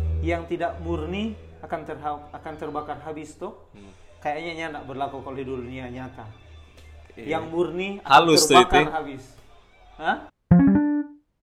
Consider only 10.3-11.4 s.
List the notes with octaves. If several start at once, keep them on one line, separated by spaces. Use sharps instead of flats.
F3
C#4
G3
D4